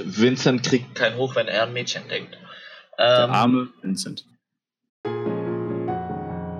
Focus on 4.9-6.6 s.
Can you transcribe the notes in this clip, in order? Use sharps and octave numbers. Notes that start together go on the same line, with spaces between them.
A#2 G#4 G#5
F3 G#3 C#4
A#2
F3 G#3 C#4
F2 F#4 F#5
D#3 G#3 C#4
F2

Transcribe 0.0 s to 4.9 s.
Vincent kriegt keinen Hoch, wenn er an Mädchen denkt. Der ähm, arme Vincent.